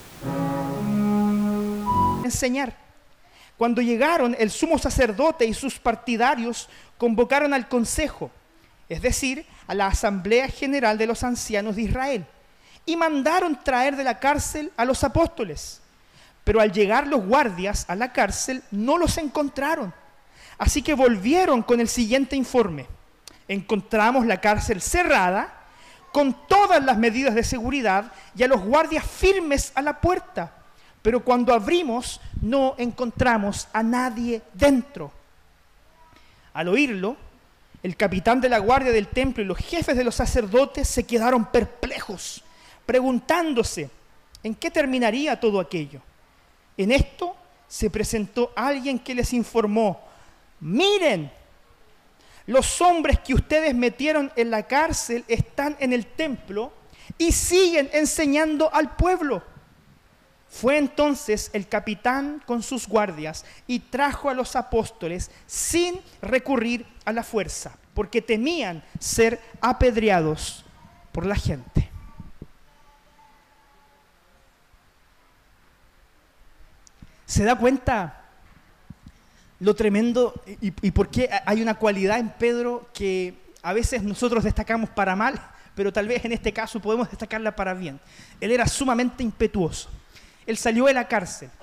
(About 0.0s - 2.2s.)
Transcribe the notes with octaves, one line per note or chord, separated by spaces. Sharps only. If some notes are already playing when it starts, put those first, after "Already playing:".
C#3 E3
G#3
F#1 B5